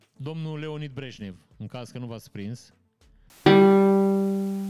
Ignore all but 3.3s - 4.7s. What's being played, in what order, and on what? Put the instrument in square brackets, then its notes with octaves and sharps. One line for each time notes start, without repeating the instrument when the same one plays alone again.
[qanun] G3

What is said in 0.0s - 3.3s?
domnul Leonid Brejnev, în caz că nu v-ați prins.